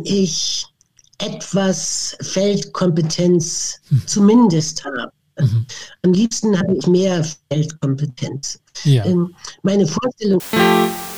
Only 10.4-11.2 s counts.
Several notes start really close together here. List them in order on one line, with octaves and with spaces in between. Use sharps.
A3 F3 G4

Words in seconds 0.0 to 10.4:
ich etwas Feldkompetenz mhm. zumindest habe. Mhm. Am liebsten habe ich mehr Feldkompetenz. Ja. Ähm, meine Vorstellung